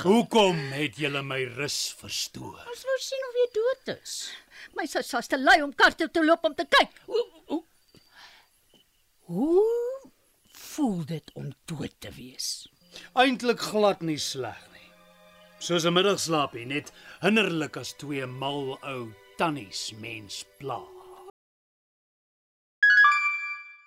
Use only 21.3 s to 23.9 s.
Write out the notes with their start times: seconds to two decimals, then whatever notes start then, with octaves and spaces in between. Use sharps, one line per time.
22.83 G#6
22.90 F#6
22.97 G#6
23.04 D6
23.12 D7